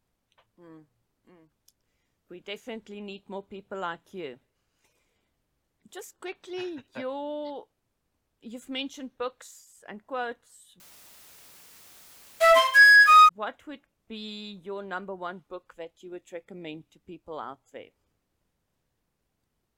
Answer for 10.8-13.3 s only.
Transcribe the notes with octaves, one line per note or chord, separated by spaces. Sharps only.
E5
C6
G#6
D#6